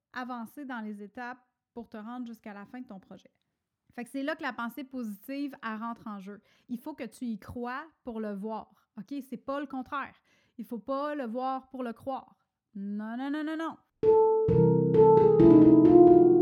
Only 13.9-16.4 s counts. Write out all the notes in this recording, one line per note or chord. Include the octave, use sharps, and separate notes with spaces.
A4
C3 E3 G3 A#4
A4
G#4
C3 F3 A3 C#4 E4
D#4
E4
F4
F#4